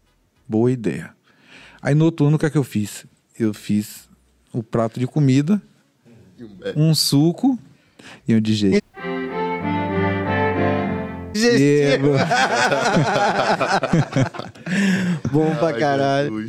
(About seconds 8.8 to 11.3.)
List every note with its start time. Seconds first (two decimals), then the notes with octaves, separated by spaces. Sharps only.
8.97 F3 C4 G4
9.28 F3 C4 A4
9.59 G2 F3 A3 D4
9.91 G2 F3 D4 G4
10.22 G2 D3 A3 C4 A4
10.54 G2 D3 A3 C4 F4
10.85 F2 C3 A3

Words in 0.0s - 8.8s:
boa ideia. Aí no outro ano, o que é que eu fiz? Eu fiz o prato de comida, um suco e um digestivo.